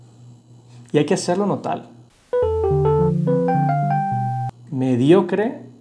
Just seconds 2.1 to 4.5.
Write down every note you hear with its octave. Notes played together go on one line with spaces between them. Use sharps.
B4
E2 A4
G4
D3
A4
F3
C4 B4
G5
D3
F5
G3
G5
B2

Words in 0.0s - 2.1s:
Y hay que hacerlo notar.